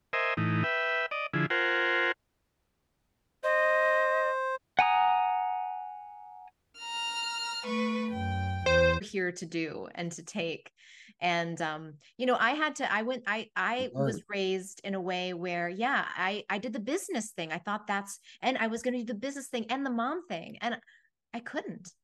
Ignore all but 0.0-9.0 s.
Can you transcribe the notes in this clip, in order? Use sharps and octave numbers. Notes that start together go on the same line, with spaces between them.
A#4 C5 D#5 E5 G#5
A2 E3 D#4
B4 E5 G5
D5 D#5
D3 F3 E4 G#4
F4 A#4 C5 F#5 G#5
C5 D#5
F#5 G#5 A#5 D#6
A#5 F6
A3 B4 C#6
F#2 G5
E2 C5